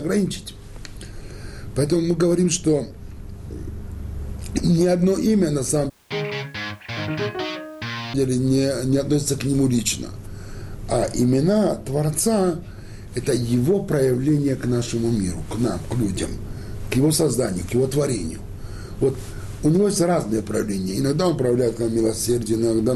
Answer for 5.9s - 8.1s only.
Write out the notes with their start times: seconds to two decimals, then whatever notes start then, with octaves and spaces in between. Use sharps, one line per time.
6.12 D#3 G#3
6.33 C#3
6.55 G#2
6.89 A#2
6.97 G#2 D#3
7.08 D#3
7.18 A#2 G#3
7.35 F#4
7.39 F#3 D#4
7.82 A#2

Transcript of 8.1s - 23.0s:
деле не, не относится к нему лично. А имена Творца– это его проявление к нашему миру, к нам, к людям, к его созданию, к его творению. Вот у него есть разные проявления. Иногда он проявляет к нам милосердие, иногда